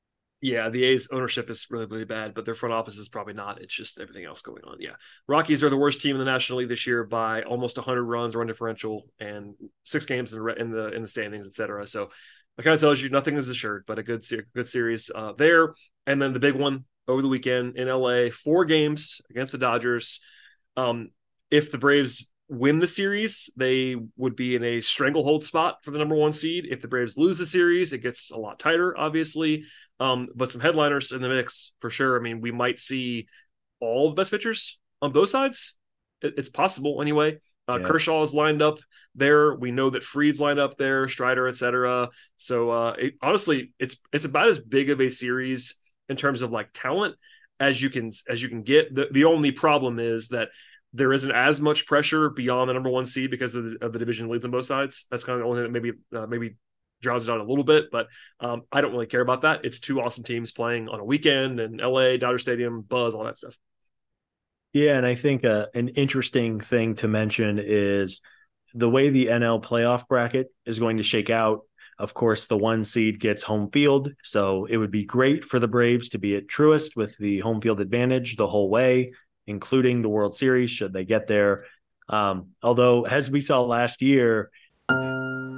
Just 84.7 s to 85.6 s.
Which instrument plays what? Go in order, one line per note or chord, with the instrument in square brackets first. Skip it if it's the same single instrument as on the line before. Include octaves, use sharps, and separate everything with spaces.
[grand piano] C3 F6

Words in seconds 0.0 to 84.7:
Yeah, the A's ownership is really, really bad, but their front office is probably not. It's just everything else going on. Yeah. Rockies are the worst team in the National League this year by almost 100 runs run differential and six games in the in the, in the standings, et cetera. So it kind of tells you nothing is assured, but a good good series uh, there. And then the big one over the weekend in LA, four games against the Dodgers. Um, if the Braves win the series, they would be in a stranglehold spot for the number one seed. If the Braves lose the series, it gets a lot tighter, obviously. Um, but some headliners in the mix for sure. I mean, we might see all the best pitchers on both sides. It's possible anyway. Uh, yeah. Kershaw is lined up there. We know that Fried's lined up there, Strider, etc. So uh, it, honestly, it's it's about as big of a series in terms of like talent as you can as you can get. The the only problem is that there isn't as much pressure beyond the number one seed because of the, of the division leads on both sides. That's kind of the only thing that maybe uh, maybe drowns it out a little bit, but um, I don't really care about that. It's two awesome teams playing on a weekend and LA, Dodger Stadium, buzz, all that stuff. Yeah, and I think uh, an interesting thing to mention is the way the NL playoff bracket is going to shake out. Of course, the one seed gets home field, so it would be great for the Braves to be at Truist with the home field advantage the whole way, including the World Series should they get there. Um, although, as we saw last year,